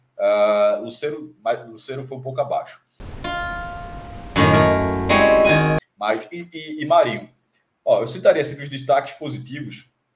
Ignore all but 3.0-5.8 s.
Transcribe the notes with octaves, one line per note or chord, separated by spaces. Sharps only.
F4
F#2 A2 D#3
A3 E4 A#4
G3 G#3 C4 E4 F#4 C#5
D#3 F#4 G#5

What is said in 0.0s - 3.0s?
Uh, Lucero, Lucero foi um pouco abaixo.